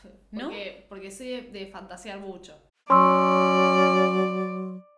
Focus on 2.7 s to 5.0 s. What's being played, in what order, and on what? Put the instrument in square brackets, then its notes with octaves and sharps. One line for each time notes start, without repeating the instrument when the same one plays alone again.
[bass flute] F#3 [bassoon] C#4 [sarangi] D5 [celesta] C6 C#6 E6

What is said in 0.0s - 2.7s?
¿No? Porque, porque soy de, de fantasear mucho.